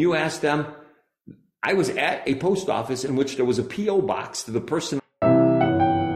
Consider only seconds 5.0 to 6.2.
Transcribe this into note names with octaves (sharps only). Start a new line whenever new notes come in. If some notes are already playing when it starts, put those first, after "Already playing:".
C2 C3 E3 E5
G1 F#2 E3 F#5
G5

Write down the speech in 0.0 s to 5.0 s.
you ask them, I was at a post office in which there was a P.O. box to the person